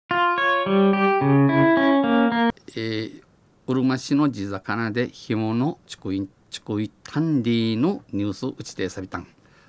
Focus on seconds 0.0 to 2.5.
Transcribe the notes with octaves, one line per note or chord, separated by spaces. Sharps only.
F4
C#5
G3
G4
C#3
E4
C#4
A#3
A#3